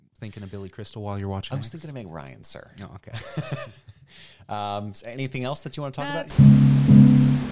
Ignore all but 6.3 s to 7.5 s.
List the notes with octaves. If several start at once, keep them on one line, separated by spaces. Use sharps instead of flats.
C#3 G#3 B3
C#3 G#3 B3